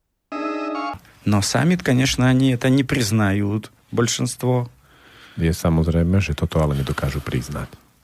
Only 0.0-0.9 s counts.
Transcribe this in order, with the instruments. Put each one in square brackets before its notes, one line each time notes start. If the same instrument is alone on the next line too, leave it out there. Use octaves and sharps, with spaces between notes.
[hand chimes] D4 D#4 G#4 [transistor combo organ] D#5 E5
[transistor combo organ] F5 C#6 [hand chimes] G#5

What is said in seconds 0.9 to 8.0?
Но сами, конечно, они это не признают. Большинство. Je samozrejme, že toto ale nedokážu priznať.